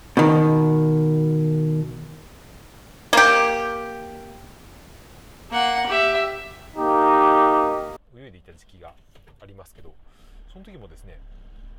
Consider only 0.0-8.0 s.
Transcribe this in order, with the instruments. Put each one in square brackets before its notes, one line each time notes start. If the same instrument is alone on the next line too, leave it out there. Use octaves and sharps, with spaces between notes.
[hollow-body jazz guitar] B2 D#3
[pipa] A#3 G4
[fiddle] A#3 F#5
G4 E5
[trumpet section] A#3 D#4 G4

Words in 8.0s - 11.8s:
泳いでいた時期がありますけどその時もですね